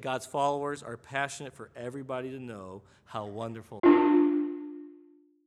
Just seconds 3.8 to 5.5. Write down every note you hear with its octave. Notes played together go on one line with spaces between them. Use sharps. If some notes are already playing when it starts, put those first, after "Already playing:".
D4 F4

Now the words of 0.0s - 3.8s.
God's followers are passionate for everybody to know how wonderful